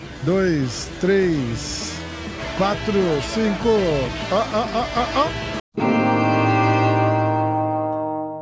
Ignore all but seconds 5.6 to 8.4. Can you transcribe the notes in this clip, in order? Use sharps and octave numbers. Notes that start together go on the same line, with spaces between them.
A2 D#3 A3 A#3 C4 D4 G4 C5